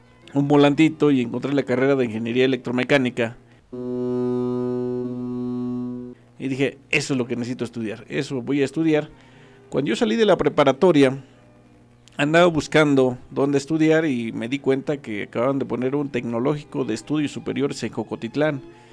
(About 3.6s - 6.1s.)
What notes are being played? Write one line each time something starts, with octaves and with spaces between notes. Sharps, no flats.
B2
B2